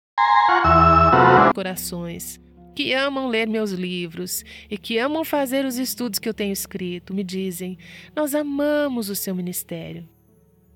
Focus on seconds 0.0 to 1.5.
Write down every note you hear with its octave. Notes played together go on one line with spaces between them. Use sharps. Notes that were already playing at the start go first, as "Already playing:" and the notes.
G#5 A#5 C6
F4 F#5 C#6
E2 E5 E6
C3 F#3 A3 B3 F4 F#4
G#3 C4 D4 E4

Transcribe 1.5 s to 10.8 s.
Corações, que amam ler meus livros e que amam fazer os estudos que eu tenho escrito, me dizem: Nós amamos o seu ministério.